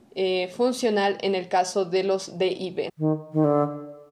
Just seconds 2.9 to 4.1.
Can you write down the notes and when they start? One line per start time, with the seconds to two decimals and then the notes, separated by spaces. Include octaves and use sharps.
2.99 D#3
3.33 D#3
3.44 D3